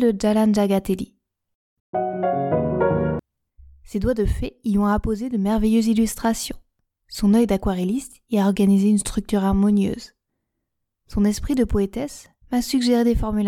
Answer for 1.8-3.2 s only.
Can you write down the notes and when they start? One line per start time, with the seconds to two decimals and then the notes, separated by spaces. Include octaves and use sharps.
1.93 F#3 D#5 F#5
2.13 F#3
2.23 C#5 F5
2.32 C#3
2.51 D#2 B4 D#5
2.71 F#3
2.80 A#4 C#5
2.90 D#2